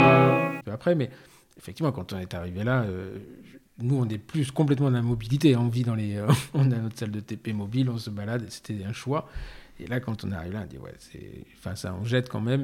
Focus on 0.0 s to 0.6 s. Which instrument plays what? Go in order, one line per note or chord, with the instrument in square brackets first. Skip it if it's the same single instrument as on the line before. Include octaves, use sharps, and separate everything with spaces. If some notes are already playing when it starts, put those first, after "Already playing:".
Already playing: [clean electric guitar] C3 E3 C#4